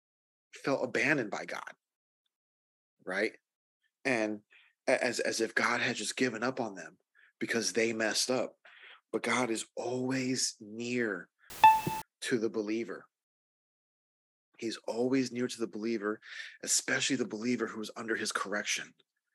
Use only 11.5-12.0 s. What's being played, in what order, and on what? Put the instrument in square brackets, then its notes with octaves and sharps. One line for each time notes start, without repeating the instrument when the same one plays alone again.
[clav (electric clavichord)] A5